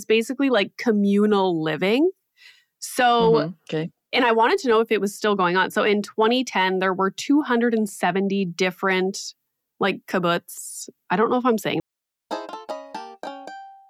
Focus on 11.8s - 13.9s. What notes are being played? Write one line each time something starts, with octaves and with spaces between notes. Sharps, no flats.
D#4 E4 G#4 C5 A5
F4 A4
C#4 D#5 B5
A#3 G4 A5
C#4 D#4 G5
G5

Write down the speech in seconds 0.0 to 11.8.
basically like communal living. So Mhm. Okay. and I wanted to know if it was still going on. So in 2010, there were 270 different like kibbutz. I don't know if I'm saying